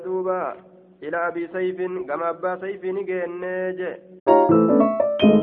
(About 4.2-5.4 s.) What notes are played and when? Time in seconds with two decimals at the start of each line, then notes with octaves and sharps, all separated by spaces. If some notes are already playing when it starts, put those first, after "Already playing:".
4.26 D#4 F4 G4 C#5 F5 A#5
4.49 E3 A3 C5 E6
4.68 A3 B3 C#4 D4
4.80 E5 C#6
5.00 D5
5.19 G#1 G#3 A3 D#5 D#7 G7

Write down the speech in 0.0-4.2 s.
دوبا إلى أبي سيف كما أبا سيف نيجي